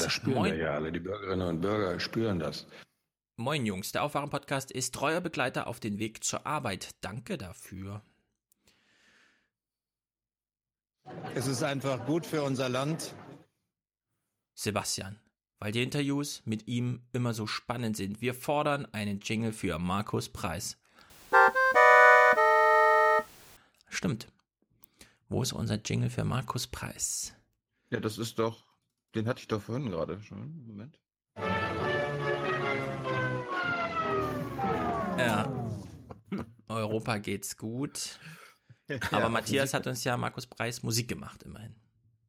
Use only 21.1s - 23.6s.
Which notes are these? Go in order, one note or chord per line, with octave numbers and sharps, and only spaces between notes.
G4 A#4 C5 A5
C5
B4 D5 D#5 F#5
A4 D#5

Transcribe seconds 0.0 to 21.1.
Das spüren Moin. wir ja alle. Die Bürgerinnen und Bürger spüren das. Moin Jungs, der Aufwachen-Podcast ist treuer Begleiter auf den Weg zur Arbeit. Danke dafür. Es ist einfach gut für unser Land. Sebastian, weil die Interviews mit ihm immer so spannend sind. Wir fordern einen Jingle für Markus Preis.